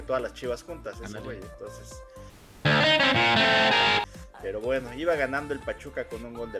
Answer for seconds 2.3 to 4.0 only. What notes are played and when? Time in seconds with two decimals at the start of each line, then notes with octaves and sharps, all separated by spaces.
2.65 D2
2.80 D4 D#4
3.00 C4 C#4
3.16 A#2
3.36 A3 C4
3.71 G#4 A#4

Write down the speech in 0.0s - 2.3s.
todas las chivas juntas, ese güey. Entonces,